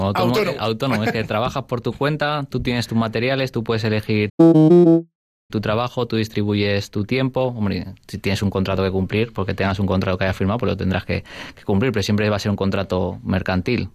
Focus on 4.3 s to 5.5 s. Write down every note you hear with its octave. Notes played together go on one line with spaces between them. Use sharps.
E3
D#3
F3
E3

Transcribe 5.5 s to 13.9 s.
tu trabajo, tú distribuyes tu tiempo. Hombre, si tienes un contrato que cumplir, porque tengas un contrato que hayas firmado, pues lo tendrás que, que cumplir, pero siempre va a ser un contrato mercantil.